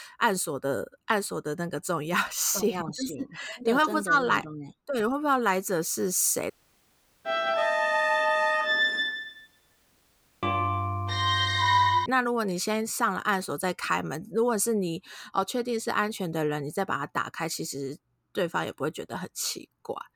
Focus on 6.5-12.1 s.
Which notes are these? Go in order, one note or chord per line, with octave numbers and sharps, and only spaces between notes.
E5 G5
D#5 A5
A6
G2 F4 D6
C6 G6 A#6
B5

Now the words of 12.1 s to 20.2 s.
那如果你先上了暗锁再开门，如果是你哦确定是安全的人，你再把它打开，其实对方也不会觉得很奇怪。